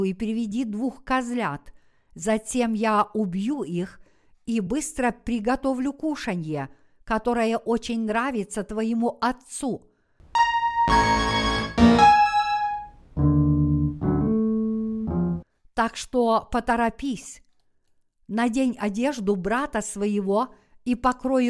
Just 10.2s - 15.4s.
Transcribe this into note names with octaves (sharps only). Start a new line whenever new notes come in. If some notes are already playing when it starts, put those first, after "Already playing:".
A#5
A1 C#6 G#6
A#1 E2 A#3
G#5 E6
D#2 D3
A1 D2 F#3
A3
E2 F3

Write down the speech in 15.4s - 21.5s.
Так что поторопись. Надень одежду брата своего и покрой